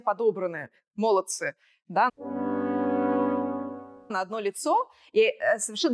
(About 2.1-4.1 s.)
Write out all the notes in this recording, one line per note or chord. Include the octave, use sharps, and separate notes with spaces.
G2 B3 C#4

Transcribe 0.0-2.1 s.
подобраны молодцы, да,